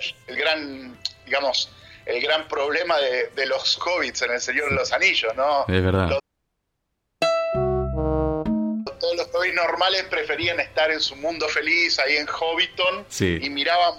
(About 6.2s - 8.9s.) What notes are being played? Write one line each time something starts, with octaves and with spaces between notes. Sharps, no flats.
E5
C2 F#4
D#3
A3 D#4